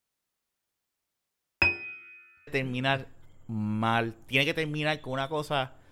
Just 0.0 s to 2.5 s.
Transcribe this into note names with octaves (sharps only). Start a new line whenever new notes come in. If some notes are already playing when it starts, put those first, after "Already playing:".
D#7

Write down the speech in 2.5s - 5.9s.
terminar mal. Tiene que terminar con una cosa